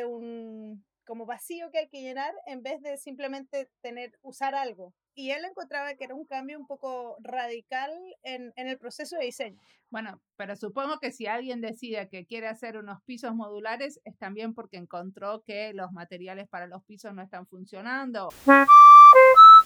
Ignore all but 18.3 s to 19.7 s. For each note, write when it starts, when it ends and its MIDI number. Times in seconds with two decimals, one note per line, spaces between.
18.46 18.63 61
18.67 19.13 86
19.14 19.34 72
19.35 19.56 88